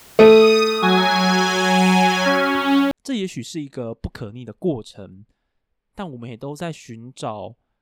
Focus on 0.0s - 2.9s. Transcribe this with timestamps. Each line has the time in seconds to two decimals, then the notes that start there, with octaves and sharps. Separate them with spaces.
0.19 A3 D#6
0.82 F#3 G#5
2.25 C#4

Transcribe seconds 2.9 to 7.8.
这也许是一个不可逆的过程，但我们也都在寻找。